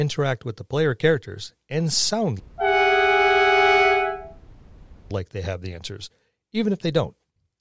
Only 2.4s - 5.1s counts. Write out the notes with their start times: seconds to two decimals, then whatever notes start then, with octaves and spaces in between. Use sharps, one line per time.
2.61 G4 G#4 E5 F#5 G#5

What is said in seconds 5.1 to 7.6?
like they have the answers, even if they don't.